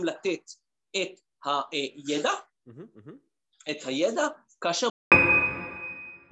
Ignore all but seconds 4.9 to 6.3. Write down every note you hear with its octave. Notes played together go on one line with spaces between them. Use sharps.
D#7